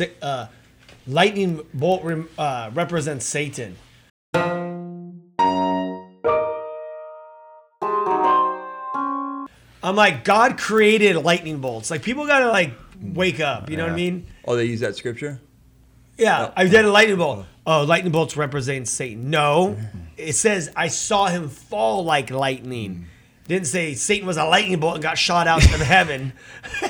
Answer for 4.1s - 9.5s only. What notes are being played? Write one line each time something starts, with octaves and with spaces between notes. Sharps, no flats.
F3
F#2 A#5
A#4 D#5 D6
G#3 G4 A5
F#3 D#4
C5 D5 G5 A5
C#4